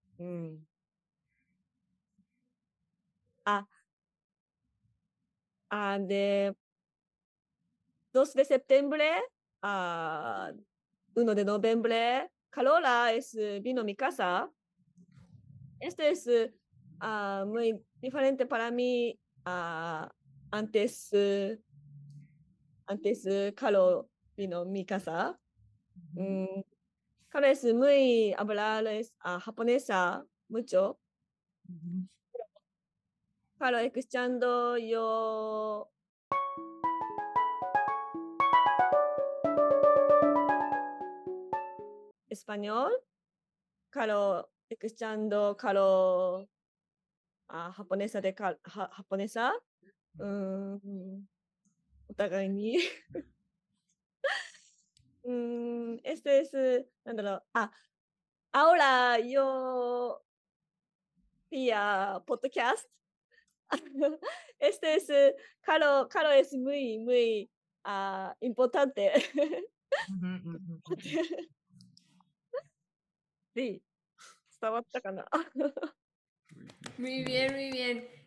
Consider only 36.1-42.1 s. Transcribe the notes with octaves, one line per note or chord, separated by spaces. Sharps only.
C#5 C#6
E4
E4 B5
A5
G#4
G#5
A4 B5
C#5 F#5
G#5
A4 C#6
E4
C#5 C#6
B5
C#5 G#5
F#5
C#5 D5
C#5
D4 E5
D5
G#4 C#5
D5
D4 C#5
D5
D4 E5
B5
F#4 G#5
A5
B4 G#5
F#4 G#5
F#4
C#5 A5
G#4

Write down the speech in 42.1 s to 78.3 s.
español. Claro, escuchando claro ah, japonesa de ja- japonesa. Mm, お互いに。Mm, este es, なんだろう。あ、ahora yo vía podcast. Este es, Caro, Caro es muy, muy uh, importante. sí, estaba atacando. Muy bien, muy bien.